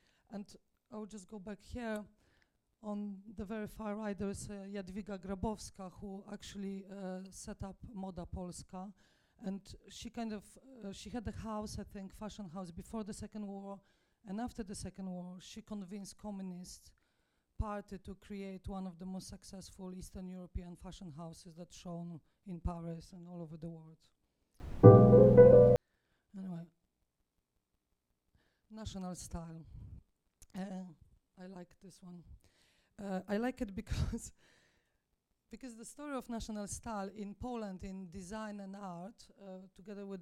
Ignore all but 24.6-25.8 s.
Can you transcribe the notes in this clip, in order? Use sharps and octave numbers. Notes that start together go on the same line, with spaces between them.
B1 B2 G#3 G4 B4
B4
G#4 C5
B4
C5
B4 D5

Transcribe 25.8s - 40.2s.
Anyway, national style. Uh, I like this one. Uh, I like it because because the story of national style in Poland in design and art, uh, together with